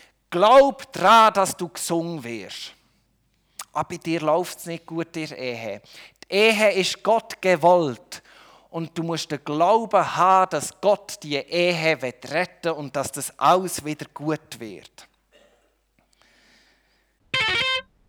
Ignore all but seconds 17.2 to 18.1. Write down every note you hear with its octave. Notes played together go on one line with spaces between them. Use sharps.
C5
A4
F#4
A#4
C5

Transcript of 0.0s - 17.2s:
Glaub daran, dass du gesungen wirst. Aber bei dir läuft es nicht gut in Ehe. Die Ehe ist Gott gewollt. Und du musst den Glauben haben, dass Gott die Ehe retten will und dass das alles wieder gut wird.